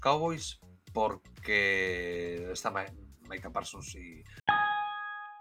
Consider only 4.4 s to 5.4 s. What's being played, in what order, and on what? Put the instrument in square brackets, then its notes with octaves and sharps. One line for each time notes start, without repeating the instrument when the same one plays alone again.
[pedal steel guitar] G#5 D#6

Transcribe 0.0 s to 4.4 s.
Cowboys, porque está Micah Parsons y